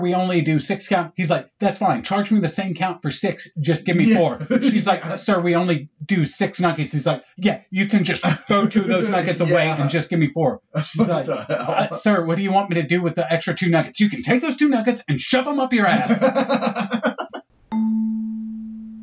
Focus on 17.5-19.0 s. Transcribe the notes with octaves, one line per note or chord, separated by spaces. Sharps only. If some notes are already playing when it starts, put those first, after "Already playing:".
A3